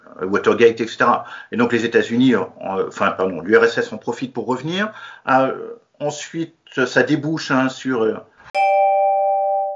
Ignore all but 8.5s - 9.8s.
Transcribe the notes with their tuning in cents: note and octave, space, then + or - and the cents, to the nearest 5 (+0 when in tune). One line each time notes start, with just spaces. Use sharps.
D5 +0 G5 +0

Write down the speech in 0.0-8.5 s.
Watergate, etc. Et donc les États-Unis, enfin pardon, l'URSS en profite pour revenir. Ah, ensuite, ça débouche sur euh,